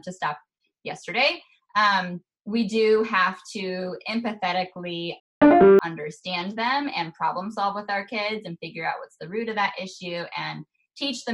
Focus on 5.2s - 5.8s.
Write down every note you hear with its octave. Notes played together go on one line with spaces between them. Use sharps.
D4
F4
G3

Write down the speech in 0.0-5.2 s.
to stop yesterday, um, we do have to empathetically